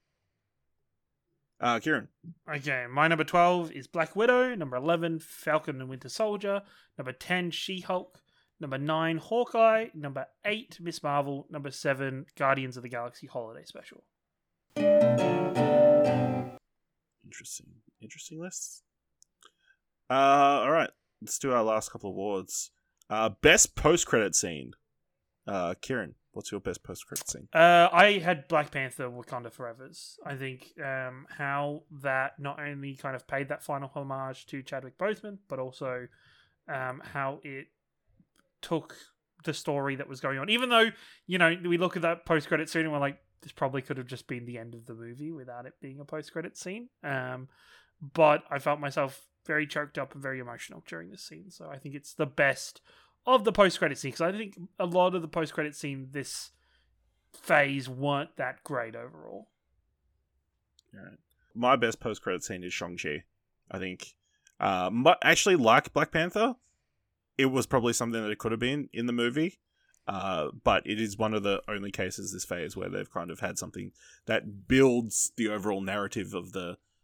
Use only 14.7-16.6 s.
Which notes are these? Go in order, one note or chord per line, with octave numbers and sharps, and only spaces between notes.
G#3 D4
B2 A3
D3 F3 F#3 C#4 E5
D2 C3 B3 D4 A4
G2 B2 C4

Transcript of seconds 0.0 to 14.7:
Uh Ciaran. Okay, my number 12 is Black Widow. Number 11, Falcon and Winter Soldier. Number 10, She Hulk. Number 9, Hawkeye. Number 8, Miss Marvel. Number 7, Guardians of the Galaxy Holiday Special.